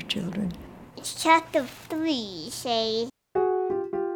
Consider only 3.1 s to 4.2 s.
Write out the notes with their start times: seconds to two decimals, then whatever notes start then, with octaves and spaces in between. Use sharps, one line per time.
3.35 F#4 G#4
3.70 F4 G4
3.93 F4 G4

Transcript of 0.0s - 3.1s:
children. Chapter three says.